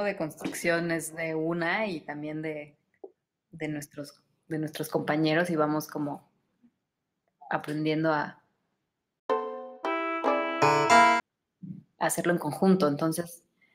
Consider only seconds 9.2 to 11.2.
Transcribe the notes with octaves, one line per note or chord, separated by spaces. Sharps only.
B3 A4 C5
E4 G4
C4 E4 G#4 D5
D3 G#4 A#5
A#3 E4 G#4 F5 B5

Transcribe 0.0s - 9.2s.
De construcciones de una y también de, de, nuestros, de nuestros compañeros y vamos como aprendiendo a,